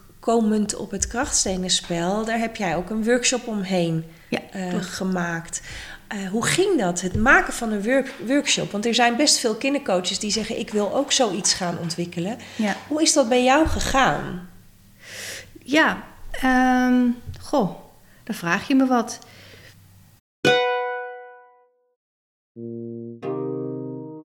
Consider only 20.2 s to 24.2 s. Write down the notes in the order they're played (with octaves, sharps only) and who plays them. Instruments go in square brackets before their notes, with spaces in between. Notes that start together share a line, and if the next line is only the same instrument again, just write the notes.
[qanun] B4 F#5
[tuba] A#2
[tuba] C3 [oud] D#3 F4 G4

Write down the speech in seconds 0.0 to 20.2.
komend op het krachtstenenspel. Daar heb jij ook een workshop omheen ja, uh, gemaakt. Uh, hoe ging dat, het maken van een work, workshop? Want er zijn best veel kindercoaches die zeggen... ik wil ook zoiets gaan ontwikkelen. Ja. Hoe is dat bij jou gegaan? Ja, um, goh, dan vraag je me wat.